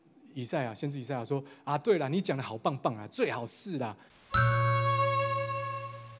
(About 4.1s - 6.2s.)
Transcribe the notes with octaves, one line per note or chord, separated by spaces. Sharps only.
A#2 C#5 E6 F#6 G6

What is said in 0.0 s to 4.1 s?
以赛亚，先知以赛亚说：“啊，对了，你讲的好棒棒啊，最好是啦，